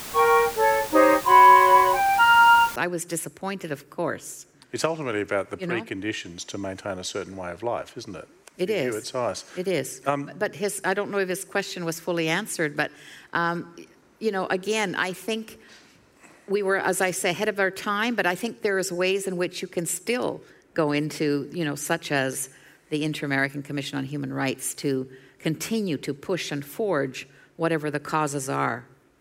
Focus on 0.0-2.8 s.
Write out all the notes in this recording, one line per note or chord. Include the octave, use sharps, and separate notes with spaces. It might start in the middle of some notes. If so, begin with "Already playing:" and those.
A#4 G5 C#6
A4 C#5
D#4 G4 C5 C#5
F#4 C#5 B5 C6
G5
A#5 F6